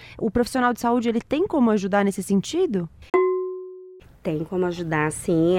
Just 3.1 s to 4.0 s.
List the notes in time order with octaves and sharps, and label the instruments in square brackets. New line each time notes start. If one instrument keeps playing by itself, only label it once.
[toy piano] F#4